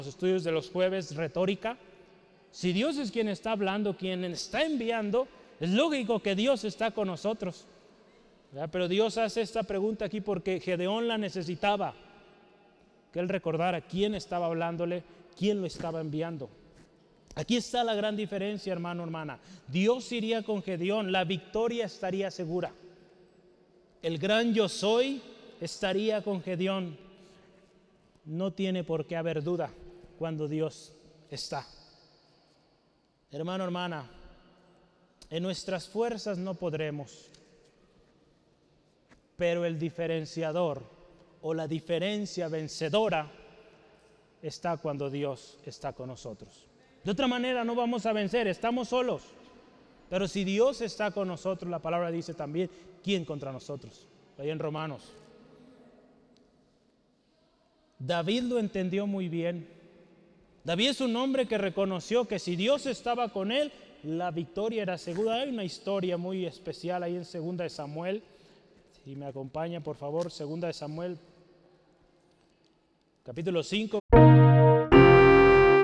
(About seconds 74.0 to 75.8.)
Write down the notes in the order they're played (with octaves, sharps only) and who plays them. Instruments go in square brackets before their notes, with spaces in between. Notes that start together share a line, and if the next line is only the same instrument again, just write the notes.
[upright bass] C3 [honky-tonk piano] A#3 D#4
[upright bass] F1 C3 [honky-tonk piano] C#2 F3 F7 [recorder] G4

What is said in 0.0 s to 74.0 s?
los estudios de los jueves retórica. Si Dios es quien está hablando, quien está enviando, es lógico que Dios está con nosotros. Pero Dios hace esta pregunta aquí porque Gedeón la necesitaba que él recordara quién estaba hablándole, quién lo estaba enviando. Aquí está la gran diferencia, hermano, hermana. Dios iría con Gedeón, la victoria estaría segura. El gran yo soy estaría con Gedeón. No tiene por qué haber duda cuando Dios está. Hermano, hermana, en nuestras fuerzas no podremos, pero el diferenciador o la diferencia vencedora está cuando Dios está con nosotros. De otra manera no vamos a vencer, estamos solos. Pero si Dios está con nosotros, la palabra dice también, ¿quién contra nosotros? Ahí en Romanos. David lo entendió muy bien. David es un hombre que reconoció que si Dios estaba con él, la victoria era segura. Hay una historia muy especial ahí en Segunda de Samuel. Si me acompaña, por favor, Segunda de Samuel capítulo 5,